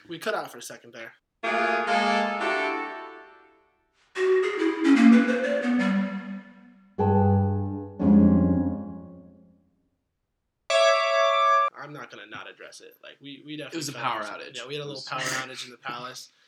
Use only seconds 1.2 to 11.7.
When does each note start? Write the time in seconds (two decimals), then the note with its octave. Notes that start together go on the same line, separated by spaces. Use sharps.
1.43 F#3 A3 A#3 F4 G#4
1.87 G#3 A#3 A4
2.40 D4 E4 F#4 G4 A4
4.16 F#4
4.43 G#4
4.59 E4
4.84 C#4
4.96 A#3
5.12 B4
5.27 C5
5.43 D5
5.63 B3
5.79 G3
6.98 G2 G#4 B4 G5 A5
7.99 F2 G3 G#3 C#4 D4
10.70 C#5 E5 D6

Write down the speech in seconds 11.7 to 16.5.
I'm not gonna not address it. Like we we definitely. It was a cut power for a second. outage. Yeah, we had a It little was- power outage in the palace.